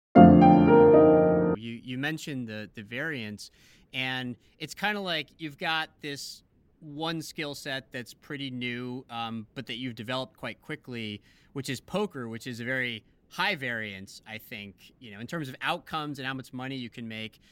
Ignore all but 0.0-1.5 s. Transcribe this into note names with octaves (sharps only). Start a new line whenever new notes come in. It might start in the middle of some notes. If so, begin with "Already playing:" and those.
F2 D3 F3 A3 C4 F5
G5
A#4
D#4